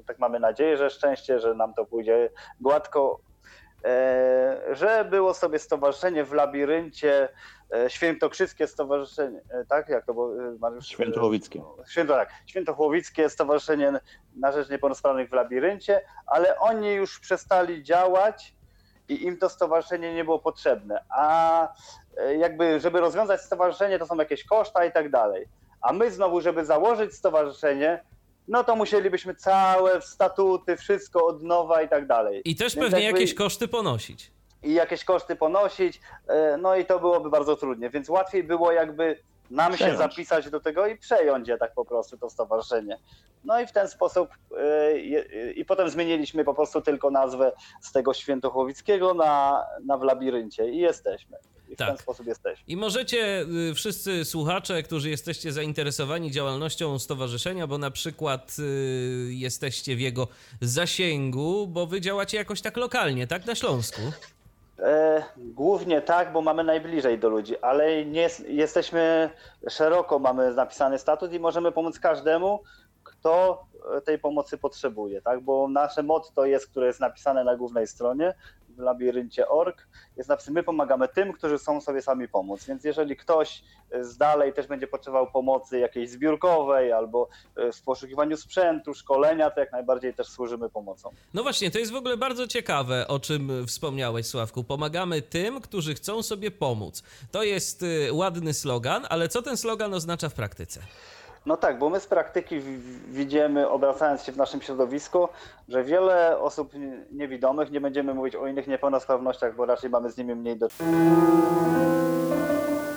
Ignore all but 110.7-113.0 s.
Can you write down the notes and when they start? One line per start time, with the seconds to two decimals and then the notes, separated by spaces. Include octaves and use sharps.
110.80 E3
110.92 E3
111.05 F3
111.18 E3
111.37 E3
111.55 E3
111.65 B3
111.75 C4
112.31 D4
112.49 D4
112.68 D4